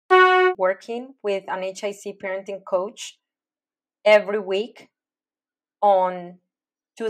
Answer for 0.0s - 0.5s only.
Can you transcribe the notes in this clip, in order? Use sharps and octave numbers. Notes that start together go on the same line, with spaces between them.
F#4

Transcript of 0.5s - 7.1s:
working with an HIC parenting coach every week on two